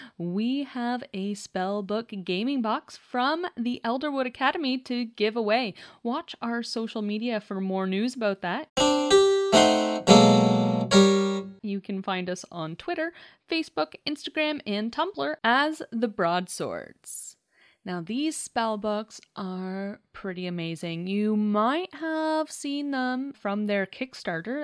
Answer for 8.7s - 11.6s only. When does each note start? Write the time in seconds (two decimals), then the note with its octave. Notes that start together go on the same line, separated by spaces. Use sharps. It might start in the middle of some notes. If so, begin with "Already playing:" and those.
8.77 C4 D4
9.11 G4
9.53 A3 C4 D#4 F#5 C6
10.07 B2 F#3 G#3 A#3 A4
10.91 G3 A#4 C#5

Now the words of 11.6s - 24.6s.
You can find us on Twitter, Facebook, Instagram, and Tumblr as the Broadswords. Now, these spell books are pretty amazing. You might have seen them from their Kickstarter.